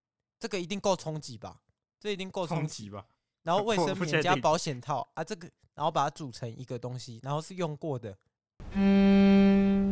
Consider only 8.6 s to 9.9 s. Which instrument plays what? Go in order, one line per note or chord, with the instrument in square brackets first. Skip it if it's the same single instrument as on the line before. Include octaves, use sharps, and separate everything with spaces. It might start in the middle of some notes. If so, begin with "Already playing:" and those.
[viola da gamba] G3